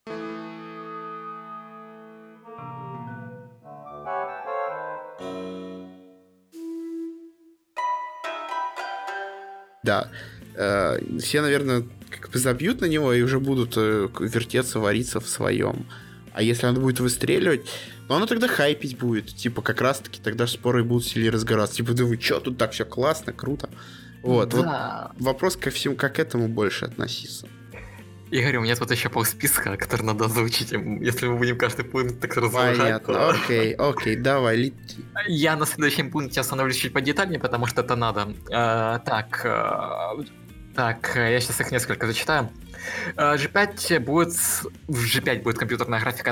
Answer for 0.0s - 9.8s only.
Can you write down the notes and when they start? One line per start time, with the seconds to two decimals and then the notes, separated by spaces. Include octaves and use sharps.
0.07 E3 A3 D#6
2.44 A#3 A4
2.58 A2 C3 E3 D4
2.77 G4
2.94 A#2 B3
3.07 F#3 B4
3.63 D3 A3
3.86 D2 D6
4.06 G4 B4 C#5 E5 F#5 G#5
4.27 G5 A5
4.46 A4 C5 C#5 F5 G5
4.68 D#3 B4 C5
5.19 F#2 F#3 E4
6.53 E4
7.77 D#5 B5
8.24 G#3 D#4 F4 E5
8.49 G5 B5
8.76 D4 B4 F5 G5
9.07 G3 G5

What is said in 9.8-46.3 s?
да. Э, все, наверное, как бы забьют на него и уже будут э, вертеться, вариться в своем. А если оно будет выстреливать, то оно тогда хайпить будет. Типа, как раз-таки тогда споры будут сильнее разгораться. Типа, да вы что, тут так все классно, круто. Вот, да. вот вопрос ко всему, как к этому больше относиться. Игорь, у меня тут еще полсписка, который надо озвучить, если мы будем каждый пункт так разложить. Понятно, то... окей, окей, давай, лети. Я на следующем пункте остановлюсь чуть подетальнее, потому что это надо. А, так, а, так, я сейчас их несколько зачитаю. G5 будет... В G5 будет компьютерная графика